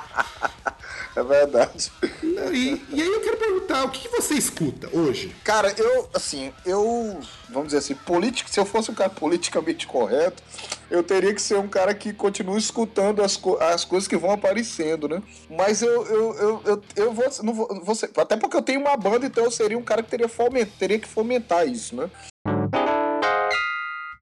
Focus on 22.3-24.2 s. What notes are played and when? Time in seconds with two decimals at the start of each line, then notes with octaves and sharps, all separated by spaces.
22.46 G#2 D3 F#3
22.73 C4 D4 E4 G4 G#4
22.86 D4 E4 A4
23.22 G#4 C5 D#5 F5 F#5
23.51 D#6 F6 B6 C7